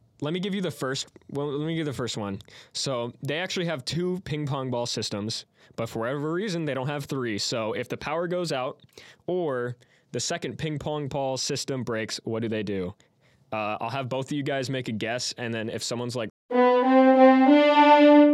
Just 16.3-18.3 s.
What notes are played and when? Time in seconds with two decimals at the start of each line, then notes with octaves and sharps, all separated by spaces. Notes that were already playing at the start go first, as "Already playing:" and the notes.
16.53 B3
16.85 C4
17.17 C4
17.49 D4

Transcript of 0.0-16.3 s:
let me give you the first. Well, let me give you the first one. So they actually have two ping pong ball systems, but for whatever reason they don't have three. So if the power goes out, or the second ping pong ball system breaks, what do they do? Uh, I'll have both of you guys make a guess, and then if someone's like